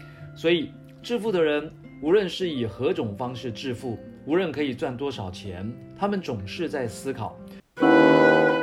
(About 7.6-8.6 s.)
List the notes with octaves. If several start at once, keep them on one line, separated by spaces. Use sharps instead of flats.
D#2 C#4 E4 B4 F#5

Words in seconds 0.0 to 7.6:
所以，致富的人。无论是以何种方式致富，无论可以赚多少钱，他们总是在思考。